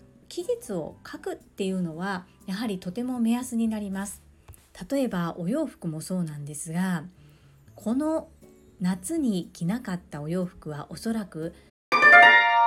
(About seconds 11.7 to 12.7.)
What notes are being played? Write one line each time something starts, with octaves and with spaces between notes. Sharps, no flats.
D6
D5
F5
A#5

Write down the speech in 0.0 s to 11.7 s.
期日を書くっていうのはやはりとても目安になります例えばお洋服もそうなんですがこの夏に着なかったお洋服はおそらく